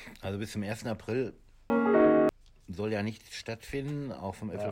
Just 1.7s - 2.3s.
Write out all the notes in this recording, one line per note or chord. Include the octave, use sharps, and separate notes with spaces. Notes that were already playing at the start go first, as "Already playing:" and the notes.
Already playing: A#3 C#4
G#4
D#4 F#4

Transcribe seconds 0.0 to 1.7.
also bis zum 1. April